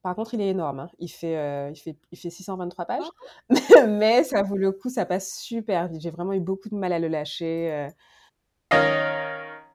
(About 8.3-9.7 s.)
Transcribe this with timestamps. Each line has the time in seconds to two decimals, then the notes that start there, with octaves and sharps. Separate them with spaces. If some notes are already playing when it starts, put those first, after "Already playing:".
8.71 D#3 C#4 D#5 F5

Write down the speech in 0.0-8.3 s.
Par contre, il est énorme. Hein. Il, fait, euh, il, fait, il fait 623 pages. mais ça vaut le coup, ça passe super vite. J'ai vraiment eu beaucoup de mal à le lâcher.